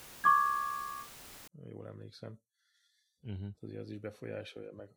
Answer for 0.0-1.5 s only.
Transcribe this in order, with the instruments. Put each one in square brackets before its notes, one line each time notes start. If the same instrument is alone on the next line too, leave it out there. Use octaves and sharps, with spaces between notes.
[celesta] C#6 D6 G#6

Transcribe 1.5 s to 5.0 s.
Jól emlékszem. Uh-huh. Azért az is befolyásolja meg.